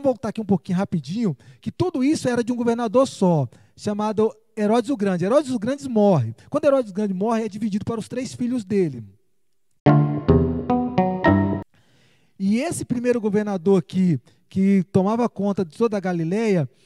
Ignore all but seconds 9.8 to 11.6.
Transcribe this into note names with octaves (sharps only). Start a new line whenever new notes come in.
D3 A3 F4
E2 C3
B3
F#3
G2 G3 E4 A#5